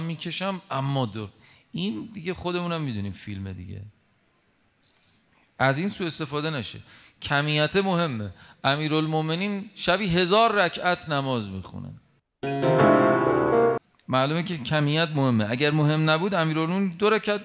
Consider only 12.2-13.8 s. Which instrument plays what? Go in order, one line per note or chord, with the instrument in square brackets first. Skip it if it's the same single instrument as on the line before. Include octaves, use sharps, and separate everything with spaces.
[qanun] C#3 G#5
[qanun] C3 D#3 A4 [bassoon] F3
[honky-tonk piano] A2 D3 G#3 [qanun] E4 F5
[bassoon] D2
A#3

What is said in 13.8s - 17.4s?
معلومه که کمیت مهمه. اگر مهم نبود امیرالمومنین دو رکعت